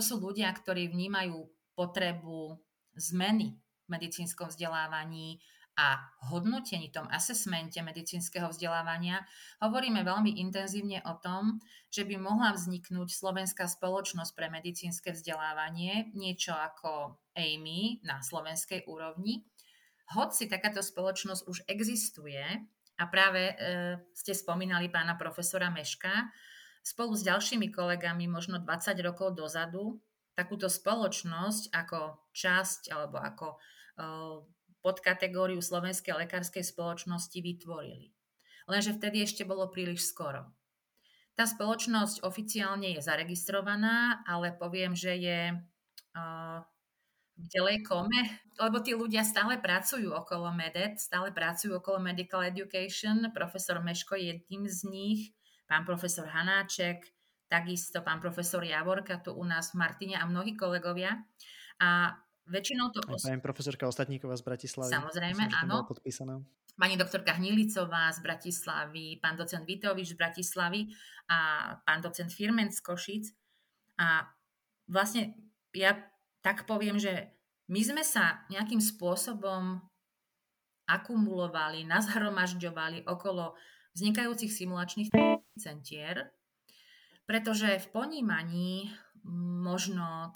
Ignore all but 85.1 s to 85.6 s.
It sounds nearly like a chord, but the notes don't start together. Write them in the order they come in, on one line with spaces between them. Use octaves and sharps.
A3 D4 E4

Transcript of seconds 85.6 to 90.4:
centier, pretože v ponímaní, možno